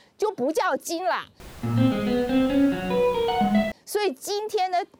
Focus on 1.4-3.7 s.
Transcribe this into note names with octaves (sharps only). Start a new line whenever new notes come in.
A#2
C4
G#3
B3
C4
C#4
F#3
B4
A#4
F#5
G#3
E5